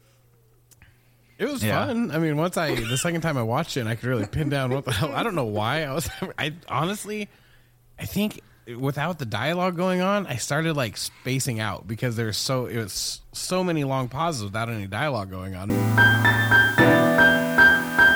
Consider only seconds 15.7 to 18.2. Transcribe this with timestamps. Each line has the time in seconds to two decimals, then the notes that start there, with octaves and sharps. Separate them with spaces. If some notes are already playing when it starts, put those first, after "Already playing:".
Already playing: A2 G3 B3 D4
15.98 G6
16.25 A6
16.51 G6
16.78 E3 B3 D4 A6
17.18 G6
17.58 G6
17.99 G6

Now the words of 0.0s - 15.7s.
It was Yeah. fun. I mean, once I the second time I watched it, and I could really pin down what the hell. I don't know why I was. I honestly, I think without the dialogue going on, I started like spacing out because there's so it was so many long pauses without any dialogue going on.